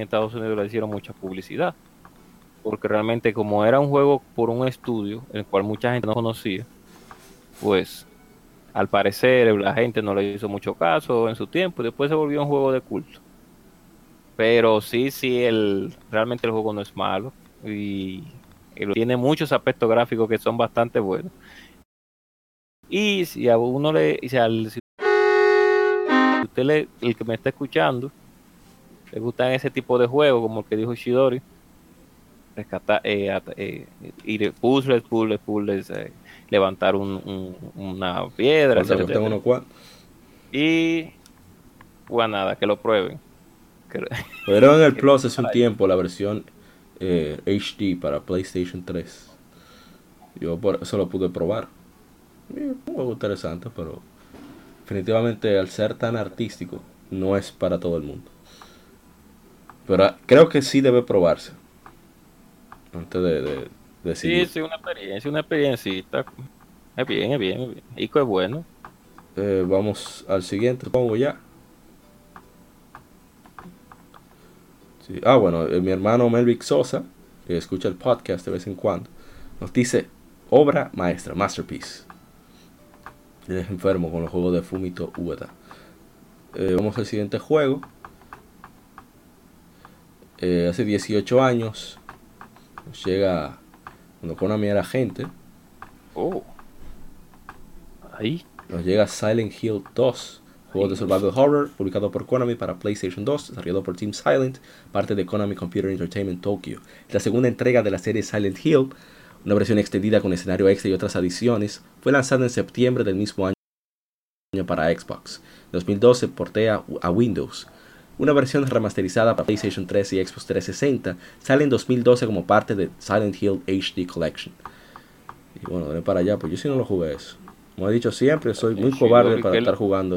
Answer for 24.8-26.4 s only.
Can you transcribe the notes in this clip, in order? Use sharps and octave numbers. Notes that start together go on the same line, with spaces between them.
F#4 G#4
C4 D#4